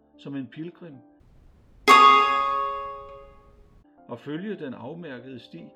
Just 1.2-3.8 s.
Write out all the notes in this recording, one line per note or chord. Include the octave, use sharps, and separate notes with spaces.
G#4 C#5 D#6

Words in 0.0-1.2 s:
som en pilgrim,